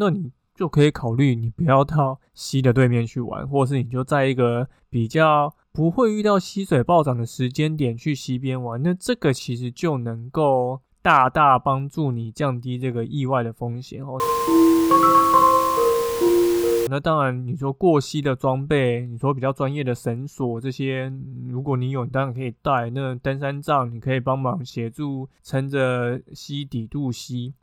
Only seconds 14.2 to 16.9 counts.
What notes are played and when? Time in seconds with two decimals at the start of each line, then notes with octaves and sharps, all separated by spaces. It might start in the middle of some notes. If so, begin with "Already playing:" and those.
Already playing: A#4 C6
14.47 E4
14.90 C5 C#6
15.03 E6
15.15 C#6
15.34 C5 C6
15.77 A#4
16.21 F4
16.63 A#4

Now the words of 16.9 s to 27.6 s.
那当然，你说过膝的装备，你说比较专业的绳索这些，如果你有，当然可以带。那登山杖你可以帮忙协助撑着溪底渡溪。